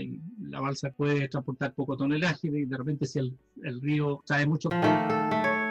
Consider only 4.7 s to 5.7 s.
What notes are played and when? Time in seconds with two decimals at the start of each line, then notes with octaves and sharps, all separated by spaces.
4.71 F3
4.82 D#3 A3 A#3
5.10 A4
5.31 A3
5.44 C#5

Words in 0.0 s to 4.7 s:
la balsa puede transportar poco tonelaje y de repente si el, el, río trae mucho